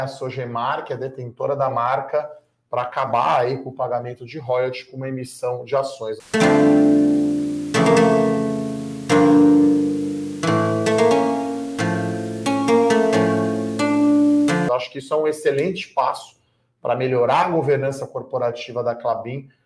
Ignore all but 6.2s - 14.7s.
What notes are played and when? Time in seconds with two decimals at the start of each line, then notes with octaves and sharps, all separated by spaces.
6.34 A3
6.40 F2 D3 F3 G3
7.74 F2 C#3 E3 A3
7.86 A#3
7.97 A3
9.09 G2 D3 F3 A#3
10.43 A2 E3
10.86 A3
10.98 A#3
11.11 C#4
11.78 A2 F3
12.46 C#4
12.68 A#3
12.90 A3
13.13 A2 F3 C#4
13.79 D4
14.48 D3 F3